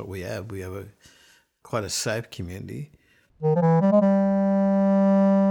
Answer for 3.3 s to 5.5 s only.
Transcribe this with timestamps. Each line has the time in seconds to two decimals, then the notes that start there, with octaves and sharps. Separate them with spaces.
3.43 D#3
3.56 F3
3.62 E3
3.81 G3
3.92 G#3
4.02 G3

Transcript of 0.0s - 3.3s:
what we have. We have a quite a safe community.